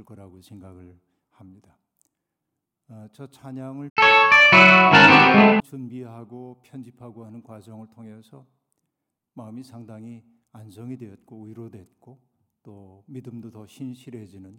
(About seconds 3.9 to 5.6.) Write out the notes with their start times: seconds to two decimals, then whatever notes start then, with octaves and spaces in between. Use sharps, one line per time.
3.98 A4 C#5
4.32 D5
4.52 F#3 E4 F#4
4.91 G#2 D#3 C#4 A#4 F#5 A5
5.08 B3 C4 F#4 G4
5.34 G#3 A3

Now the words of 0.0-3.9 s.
거라고 생각을 합니다. 어, 저 찬양을